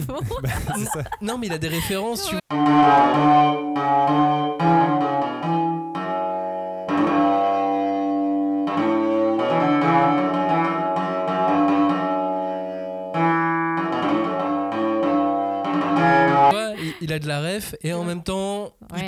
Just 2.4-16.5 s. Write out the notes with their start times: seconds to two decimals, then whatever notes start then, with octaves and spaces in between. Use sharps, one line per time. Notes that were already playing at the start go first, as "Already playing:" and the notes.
2.50 D3
2.66 D3
2.83 C#3
2.97 B2
3.14 D3
3.76 C#3
4.07 D3
4.59 C#3 E3
4.80 D3
5.01 C#3
5.22 B2
5.43 E3
5.95 F#2
6.89 G2
6.97 A2
7.07 G2
8.67 G2
8.77 A2
9.39 B2
9.50 E3
9.60 D3
9.81 C#3 E3
10.02 D3
10.18 F#2
10.34 F#2
10.49 E3
10.65 F#2
10.96 F#2
11.28 F#2
11.48 G2
11.68 G2
11.89 F#2
13.14 E3
13.77 F#2
13.92 B2
14.02 G2
14.09 A2
14.24 F#2
14.39 G2
14.72 A2
15.03 G2
15.64 G2
15.73 F#2
15.81 G2
15.96 C#3 E3
16.28 C#3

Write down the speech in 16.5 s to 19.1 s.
vois. Il, il a de la ref et en même temps, Ouais.